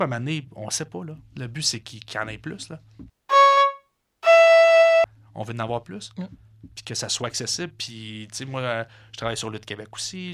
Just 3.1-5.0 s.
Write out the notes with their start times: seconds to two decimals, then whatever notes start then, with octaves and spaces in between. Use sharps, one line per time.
3.31 C#5
4.25 E5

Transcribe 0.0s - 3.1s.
Puis à un moment donné, on sait pas, là. Le but, c'est qu'il qu'il y en ait plus, là.